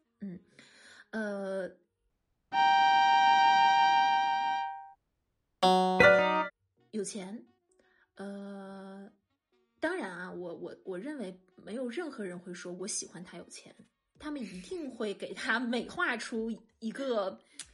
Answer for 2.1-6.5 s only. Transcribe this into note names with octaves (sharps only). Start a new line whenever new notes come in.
G5 A#5
F#3
B4 D5 F6 F#6 B6
D#4